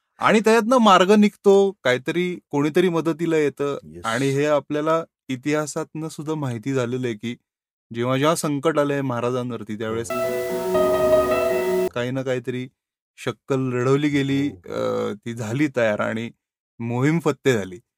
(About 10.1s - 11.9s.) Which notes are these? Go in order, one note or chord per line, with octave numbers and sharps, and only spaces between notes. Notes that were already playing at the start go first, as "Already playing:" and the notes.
Already playing: B2 E5
B3
F#3
C#2 D#5
D#5
B2
D#5
B3
E5
F#3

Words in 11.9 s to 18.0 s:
काही ना काहीतरी शक्कल लढवली गेली ती झाली तयार आणि मोहीम फत्ते झाली